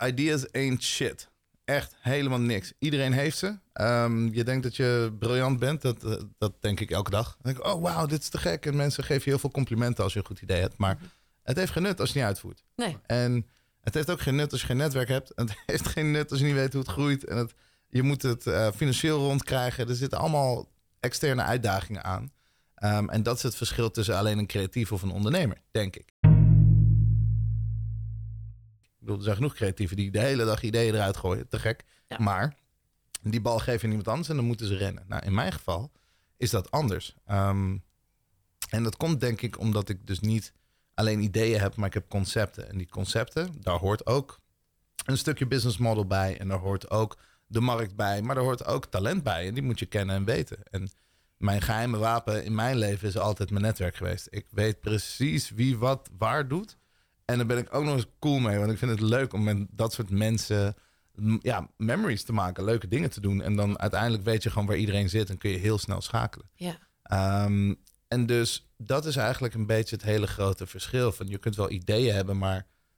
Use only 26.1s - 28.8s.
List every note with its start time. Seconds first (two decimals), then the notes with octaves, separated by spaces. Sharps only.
26.24 A1 D#3